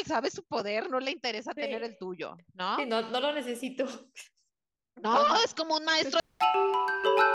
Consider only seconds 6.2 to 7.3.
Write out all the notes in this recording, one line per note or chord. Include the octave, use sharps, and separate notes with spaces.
F#5 A5 E6 D#7 F7 F#7
G4
B5
G6
G4 A4 C#5 B5
G#5 A5 E6 F#6 G6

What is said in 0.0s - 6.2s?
sabe su poder, no le interesa tener el tuyo, ¿no? Sí, no, no lo necesito. No, es como un maestro